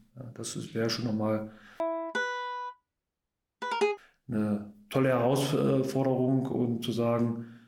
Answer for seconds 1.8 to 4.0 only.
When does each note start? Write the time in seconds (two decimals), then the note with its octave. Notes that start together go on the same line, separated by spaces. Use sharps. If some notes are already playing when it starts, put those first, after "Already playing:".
Already playing: E4
2.15 B4
3.62 B4
3.71 A#4
3.81 G#4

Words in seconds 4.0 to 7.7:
eine tolle Herausforderung und zu sagen,